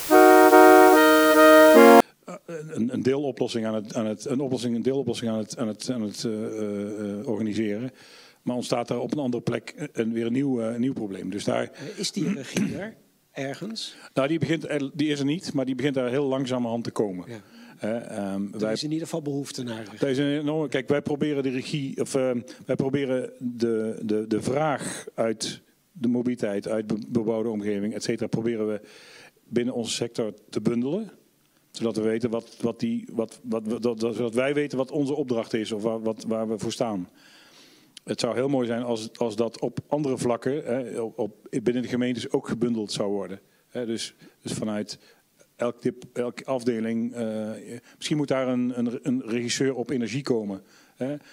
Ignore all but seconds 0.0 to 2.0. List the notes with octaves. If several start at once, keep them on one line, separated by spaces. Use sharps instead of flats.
D#4 F#4 A#4
D#4 F#4 A#4
D#4 A#4 D#5
D#4 A#4 D#5
A#3 C#4 F4 A#4 F5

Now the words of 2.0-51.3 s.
eh, een, een deeloplossing aan het, aan het, een oplossing, een deeloplossing aan het, aan het, aan het eh, eh, organiseren. Maar ontstaat daar op een andere plek een, weer een nieuw, eh, een nieuw probleem. Dus daar, Eh, Is die regie er ergens? nou, die, begint, die is er niet, maar die begint daar heel langzamerhand te komen. Ja. Hè, ehm, Er wij, is in ieder geval behoefte naar. is een enorme, kijk, wij proberen de regie, of ehm, wij proberen de, de, de vraag uit de mobiliteit, uit be- bebouwde omgeving, et cetera, proberen we binnen onze sector te bundelen. Zodat we weten wat, wat die, wat, wat, wat, zodat wij weten wat onze opdracht is of waar, wat, waar we voor staan. Het zou heel mooi zijn als, als dat op andere vlakken, hè, op, op, binnen de gemeentes ook gebundeld zou worden. Hè, dus, dus vanuit elk dip, elke afdeling, eh, misschien moet daar een, een, een regisseur op energie komen. Hè.